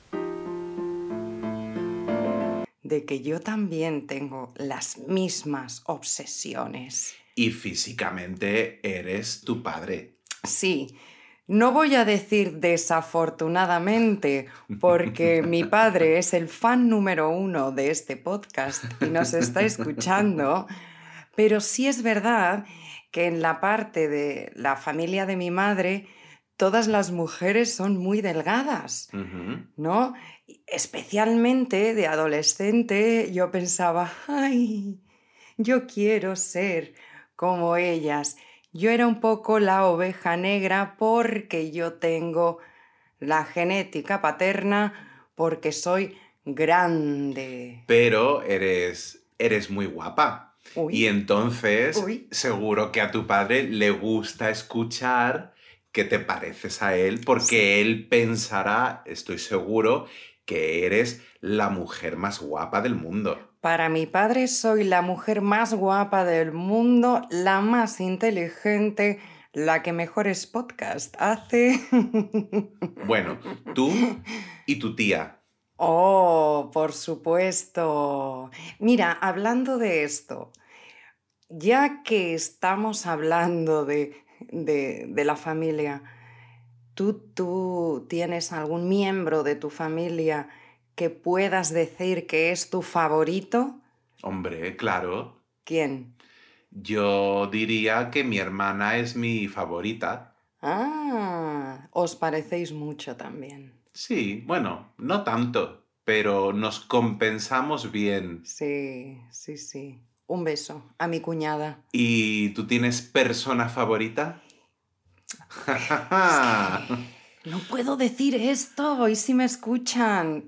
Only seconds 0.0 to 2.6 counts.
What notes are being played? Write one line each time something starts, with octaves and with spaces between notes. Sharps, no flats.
F3 D#4 G4
F3
F3
A2
A2
F3
A2 A#3 D4
A3 C4
F3 A3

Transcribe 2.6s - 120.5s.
de que yo también tengo las mismas obsesiones. Y físicamente eres tu padre. Sí, no voy a decir desafortunadamente, porque mi padre es el fan número uno de este podcast y nos está escuchando, pero sí es verdad que en la parte de la familia de mi madre, todas las mujeres son muy delgadas. ¿no? Especialmente de adolescente yo pensaba, ay, yo quiero ser como ellas. Yo era un poco la oveja negra porque yo tengo la genética paterna, porque soy grande. Pero eres, eres muy guapa. Uy. Y entonces, Uy. seguro que a tu padre le gusta escuchar que te pareces a él, porque él pensará, estoy seguro, que eres la mujer más guapa del mundo. Para mi padre soy la mujer más guapa del mundo, la más inteligente, la que mejores podcast hace. Bueno, tú y tu tía. Oh, por supuesto. Mira, hablando de esto, ya que estamos hablando de, de, de la familia, ¿tú, ¿tú tienes algún miembro de tu familia que puedas decir que es tu favorito? Hombre, claro. ¿Quién? Yo diría que mi hermana es mi favorita. Ah, os parecéis mucho también. Sí, bueno, no tanto, pero nos compensamos bien. Sí, sí, sí. Un beso a mi cuñada. ¿Y tú tienes persona favorita? No puedo decir esto, y si me escuchan.